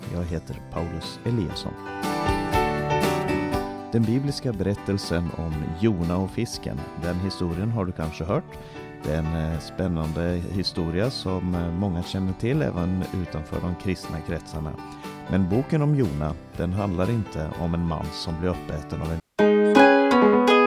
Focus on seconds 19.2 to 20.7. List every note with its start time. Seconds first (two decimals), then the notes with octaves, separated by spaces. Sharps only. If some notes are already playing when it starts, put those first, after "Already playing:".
19.39 G#3 D#4
19.75 C#4 G#4 B4 G#5
20.11 B3 C#4
20.22 G#3
20.32 B3
20.48 G#4 D#5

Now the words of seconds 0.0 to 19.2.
Jag heter Paulus Eliasson. Den bibliska berättelsen om Jona och fisken, den historien har du kanske hört. Det är en eh, spännande historia som eh, många känner till även utanför de kristna kretsarna. Men boken om Jona, den handlar inte om en man som blir uppäten av en